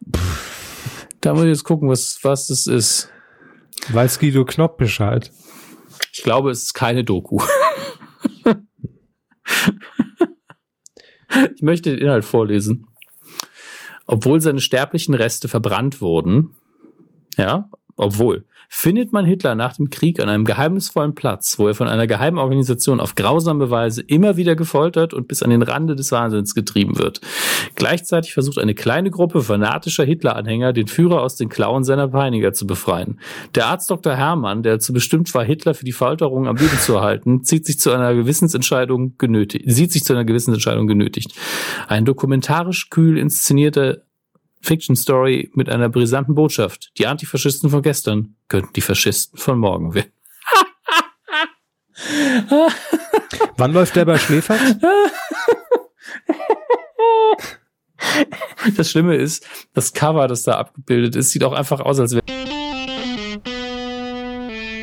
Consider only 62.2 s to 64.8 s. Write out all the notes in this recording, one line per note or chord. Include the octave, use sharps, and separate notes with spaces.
C4
C4
D4
C4
C4
A3
B3
G#3
B3
A3